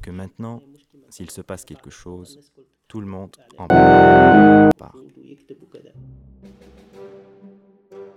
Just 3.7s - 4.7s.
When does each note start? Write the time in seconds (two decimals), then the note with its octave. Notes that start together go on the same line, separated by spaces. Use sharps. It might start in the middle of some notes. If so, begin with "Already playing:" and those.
Already playing: F2 C3 D#3 G3 F#5
4.31 G#2 D#3 G#3